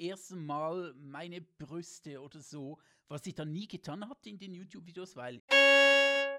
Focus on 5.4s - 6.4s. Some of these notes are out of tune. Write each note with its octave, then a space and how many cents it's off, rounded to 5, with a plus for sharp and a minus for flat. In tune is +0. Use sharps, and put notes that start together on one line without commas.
C#4 +0 C#5 +0